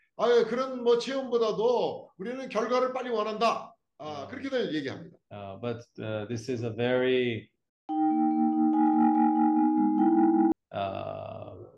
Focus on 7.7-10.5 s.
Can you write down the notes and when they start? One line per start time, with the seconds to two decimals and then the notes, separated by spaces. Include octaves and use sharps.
7.89 D#4 G5
8.10 A#3
8.31 A#3
8.53 D#4
8.73 D#4 G#5
8.87 G5
8.93 A#3
9.01 G#5
9.15 A#3 G#5
9.36 D#4
9.56 B3
9.77 G#3
9.98 E4 G5
10.18 G#3